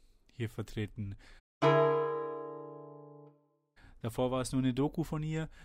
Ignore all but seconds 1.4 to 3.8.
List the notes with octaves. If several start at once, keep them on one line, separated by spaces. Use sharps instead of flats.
D3 E4 G#4 A#4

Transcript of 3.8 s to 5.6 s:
Davor war es nur eine Doku von ihr.